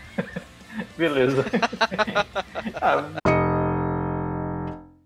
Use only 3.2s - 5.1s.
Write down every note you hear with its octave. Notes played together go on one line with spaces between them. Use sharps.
F1 D#5 D#6 C#7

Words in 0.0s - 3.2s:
Beleza. ah,